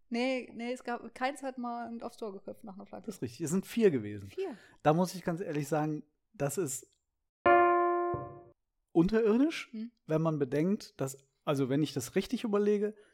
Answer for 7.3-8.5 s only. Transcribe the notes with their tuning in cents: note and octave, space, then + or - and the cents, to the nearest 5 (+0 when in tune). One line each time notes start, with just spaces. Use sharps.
F4 +0 D5 -30